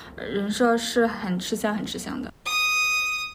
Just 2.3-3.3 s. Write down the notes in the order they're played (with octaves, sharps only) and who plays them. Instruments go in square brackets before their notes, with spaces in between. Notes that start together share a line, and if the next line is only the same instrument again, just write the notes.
[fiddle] D#6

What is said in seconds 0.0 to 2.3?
人设是很吃香、很吃香的。